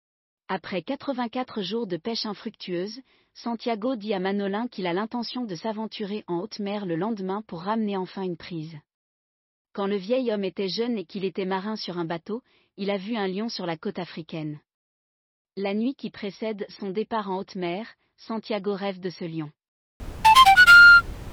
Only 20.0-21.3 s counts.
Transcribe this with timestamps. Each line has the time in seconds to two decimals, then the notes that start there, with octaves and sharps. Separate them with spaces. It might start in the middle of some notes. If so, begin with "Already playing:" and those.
20.25 A5
20.35 C6
20.46 G5
20.56 F#6
20.67 F6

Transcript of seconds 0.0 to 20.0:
Après 84 jours de pêche infructueuse, Santiago dit à Manolin qu'il a l'intention de s'aventurer en haute mer le lendemain pour ramener enfin une prise. Quand le vieil homme était jeune et qu'il était marin sur un bateau, il a vu un lion sur la côte africaine. La nuit qui précède son départ en haute mer, Santiago rêve de ce lion.